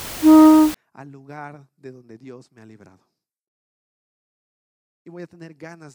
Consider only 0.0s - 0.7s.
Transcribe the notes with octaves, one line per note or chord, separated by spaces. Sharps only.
D#4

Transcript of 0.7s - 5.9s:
al lugar de donde Dios me ha librado. Y voy a tener ganas